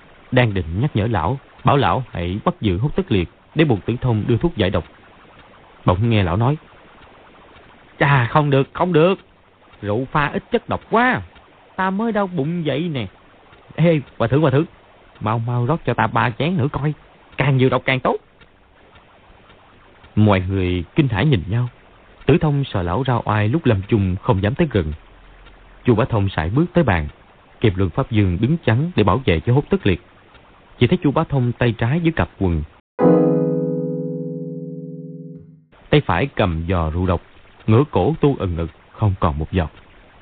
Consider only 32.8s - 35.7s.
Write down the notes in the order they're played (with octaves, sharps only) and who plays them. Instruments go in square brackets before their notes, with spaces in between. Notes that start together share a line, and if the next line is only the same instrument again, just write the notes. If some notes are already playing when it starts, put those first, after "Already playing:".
[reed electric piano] D#3 F3 B3 C4 G#4 B4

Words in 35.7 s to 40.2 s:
tay phải cầm giò rượu độc, ngửa cổ tu ẩn ngực, không còn một giọt.